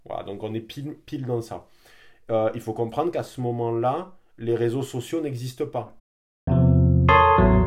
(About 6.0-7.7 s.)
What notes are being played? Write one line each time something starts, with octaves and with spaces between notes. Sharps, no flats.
E2 C3 F3
A4 A#4 C#5 A5 C6 D#6
A1 E2 F#3